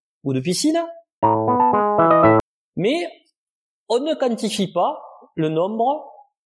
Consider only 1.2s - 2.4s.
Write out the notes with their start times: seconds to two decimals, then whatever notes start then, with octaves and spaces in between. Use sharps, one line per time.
1.23 A2 A#5
1.48 B3
1.60 A5
1.73 G#3
1.98 E3 E5
2.11 D#5
2.23 A2 E5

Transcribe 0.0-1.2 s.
ou de piscines,